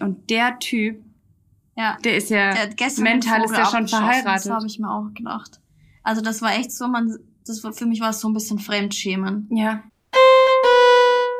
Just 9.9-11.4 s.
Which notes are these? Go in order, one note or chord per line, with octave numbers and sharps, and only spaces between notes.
C5
B4